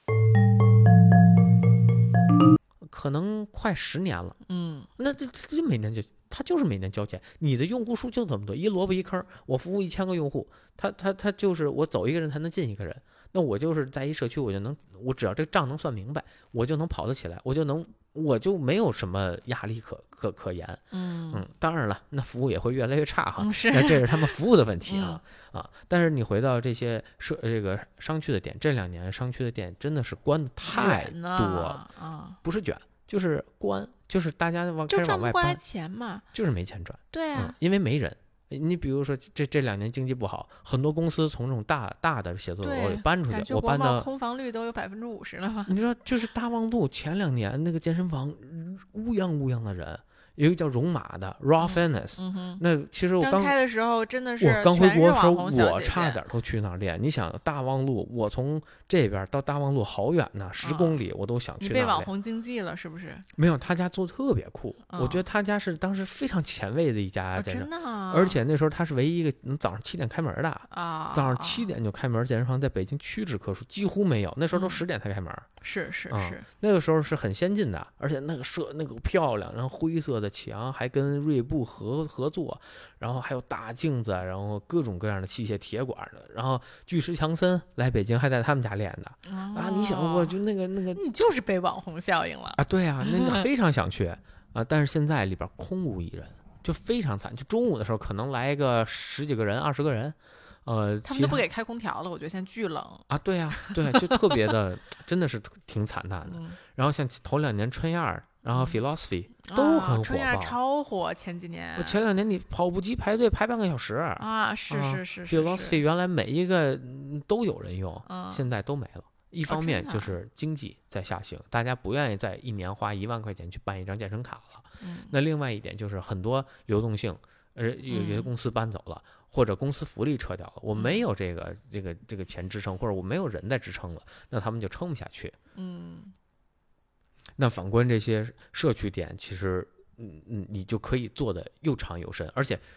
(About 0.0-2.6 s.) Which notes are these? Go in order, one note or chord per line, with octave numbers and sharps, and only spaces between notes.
A2
G3
A2
F3
F3
A#2
A#2
A#2
F3
D4
C3 D#4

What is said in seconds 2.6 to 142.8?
可能快十年了，嗯，那这这就每年就他就是每年交钱，你的用户数就这么多，一萝卜一坑，我服务一千个用户，他他他就是我走一个人才能进一个人，那我就是在一社区，我就能我只要这个账能算明白，我就能跑得起来，我就能。我就没有什么压力可可可言，嗯嗯，当然了，那服务也会越来越差哈，是， 那这是他们服务的问题啊啊！但是你回到这些社这个商区的店，这两年商区的店真的是关的太多啊，不是卷就是关，就是大家往就赚不过来钱嘛，就是没钱赚，对啊，因为没人。你比如说，这这两年经济不好，很多公司从这种大大的写字楼里搬出去，我搬到空房率都有百分之五十了吧？你说，就是大望路前两年那个健身房乌泱乌泱的人。有一个叫戎马的 Raw Fitness，那其实我刚开的时候真的是我刚回国的时候，我差点都去那儿练。你想大望路，我从这边到大望路好远呢，十公里，我都想去。你被网红经济了是不是？没有，他家做的特别酷，我觉得他家是当时非常前卫的一家健身房，而且那时候他是唯一一个能早上七点开门的啊，早上七点就开门健身房，在北京屈指可数，几乎没有。那时候都十点才开门，是是是，那个时候是很先进的，而且那个设那个漂亮，然后灰色的墙还跟。锐步合合作，然后还有大镜子，然后各种各样的器械、铁管的，然后巨石强森来北京还在他们家练的啊！你想，我就那个那个，你就是被网红效应了啊！对啊，那个 非常想去啊，但是现在里边空无一人，就非常惨。就中午的时候可能来个十几个人、二十个人，呃，他们都不给开空调了，我觉得现在巨冷啊！对啊，对，就特别的， 真的是挺惨淡的。然后像头两年春燕儿。然后 philosophy 都很火爆，超火。前几年，我前两年你跑步机排队排半个小时啊！是是是是。philosophy 原来每一个 都有人用，现在都没了。一方面就是经济在下行，大家不愿意在一年花一万块钱去办一张健身卡了。那另外一点就是很多流动性，呃，有些公司搬走了，或者公司福利撤掉了，我没有这个这个这个钱支撑，或者我没有人在支撑了，那他们就撑不下去。嗯。那反观这些社区店，其实，嗯嗯，你就可以做的又长又深，而且